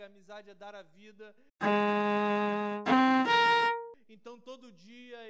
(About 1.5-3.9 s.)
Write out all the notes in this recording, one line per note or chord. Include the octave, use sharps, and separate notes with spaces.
G#3
C4
A#4